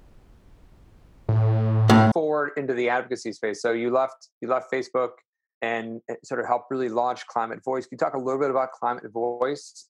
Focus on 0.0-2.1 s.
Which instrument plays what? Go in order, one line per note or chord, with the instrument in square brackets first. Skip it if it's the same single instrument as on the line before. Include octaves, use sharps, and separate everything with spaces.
[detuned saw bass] A2
[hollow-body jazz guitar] A2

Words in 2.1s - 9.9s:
forward into the advocacy space. So you left you left Facebook and sort of helped really launch Climate Voice. Can you talk a little bit about Climate Voice